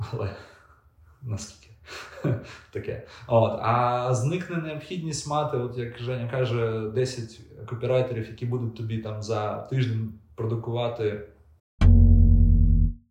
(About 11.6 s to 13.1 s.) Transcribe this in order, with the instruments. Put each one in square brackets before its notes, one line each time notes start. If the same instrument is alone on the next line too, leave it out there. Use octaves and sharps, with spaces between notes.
[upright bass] F1 D#2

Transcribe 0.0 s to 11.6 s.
Але наскільки таке. От. А зникне необхідність мати, от як Женя каже, 10 копірайтерів, які будуть тобі там за тиждень продукувати